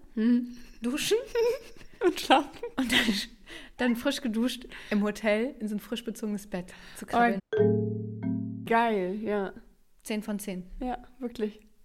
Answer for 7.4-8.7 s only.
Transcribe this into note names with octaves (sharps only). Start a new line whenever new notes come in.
A4
A2 F#3 A3 C4 G#4
A2 F#3 A3 C4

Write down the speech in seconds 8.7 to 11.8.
geil, ja. 10 von 10. Ja, wirklich.